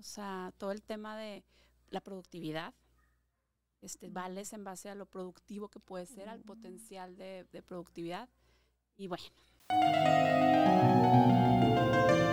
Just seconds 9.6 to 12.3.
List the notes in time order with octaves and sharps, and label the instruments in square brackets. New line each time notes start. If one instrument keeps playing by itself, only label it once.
[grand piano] G#2 [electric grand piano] F#5
[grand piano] D#3 [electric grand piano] F5
[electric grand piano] E5
[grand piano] C4 [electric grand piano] D#5
[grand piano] C4
[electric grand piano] E5
[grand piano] G#2 [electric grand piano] F5
[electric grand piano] F#5
[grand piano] G#2 [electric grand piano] G5
[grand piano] F#3 [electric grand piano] G#5
[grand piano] B2 [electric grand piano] A5
[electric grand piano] G#5
[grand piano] A#3
[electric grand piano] F#5
[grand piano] B2 [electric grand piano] G5
[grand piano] F#3 [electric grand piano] F5
[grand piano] C#2 [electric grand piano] F5
[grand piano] A2 [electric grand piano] F5
[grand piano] A2 [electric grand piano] C5
[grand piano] A2 [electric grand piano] C5
[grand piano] E3 [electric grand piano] D5